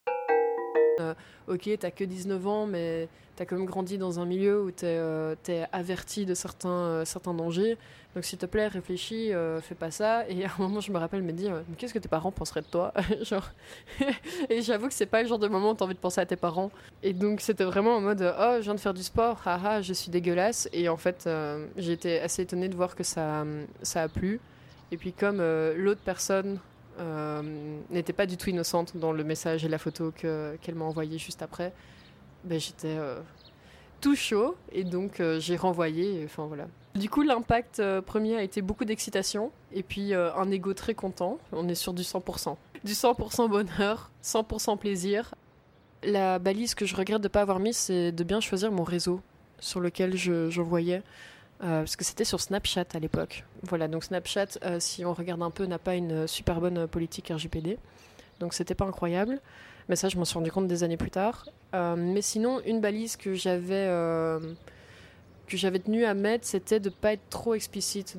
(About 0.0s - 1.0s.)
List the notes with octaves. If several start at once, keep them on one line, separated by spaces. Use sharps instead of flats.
B4 C5 G#5 A#5
D4 E4 A#4 F5 G5 A#5
F4
E4 A#4 D#5 F5